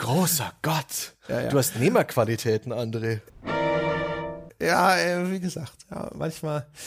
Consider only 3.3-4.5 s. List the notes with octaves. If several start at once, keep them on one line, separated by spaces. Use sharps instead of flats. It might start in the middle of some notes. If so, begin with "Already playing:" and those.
F2 D#3 E3 E4 A#4 D5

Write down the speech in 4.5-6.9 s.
Ja, äh, wie gesagt, ja, manchmal.